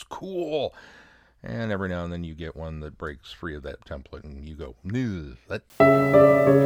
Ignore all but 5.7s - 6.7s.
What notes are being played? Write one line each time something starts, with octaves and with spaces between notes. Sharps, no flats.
C#3 E5
C#3 D5
C#3 C#5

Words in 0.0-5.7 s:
cool. And every now and then you get one that breaks free of that template and you go, no, that